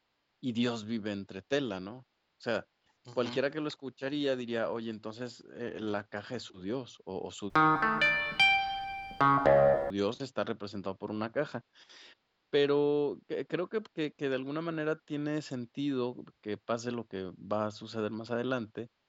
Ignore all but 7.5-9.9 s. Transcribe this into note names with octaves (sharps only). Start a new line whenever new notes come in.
D#3
A3
D5
G5
C#3
C#2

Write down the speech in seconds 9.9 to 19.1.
Dios está representado por una caja. Pero creo que, que, de alguna manera tiene sentido que pase lo que va a suceder más adelante,